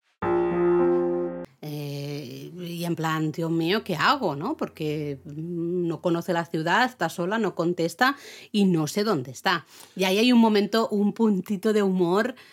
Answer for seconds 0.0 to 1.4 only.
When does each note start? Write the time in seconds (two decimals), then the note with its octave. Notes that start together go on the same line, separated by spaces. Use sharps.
0.22 A#1 F4
0.51 F3
0.79 C4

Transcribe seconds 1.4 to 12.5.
Eh, y en plan, Dios mío, ¿qué hago? ¿no? Porque no conoce la ciudad, está sola, no contesta y no sé dónde está. Y ahí hay un momento, un puntito de humor